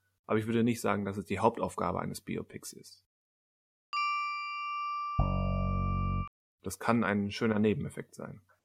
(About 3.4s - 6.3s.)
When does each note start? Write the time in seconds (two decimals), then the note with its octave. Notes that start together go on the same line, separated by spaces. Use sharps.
3.93 D6 D7
5.18 F#1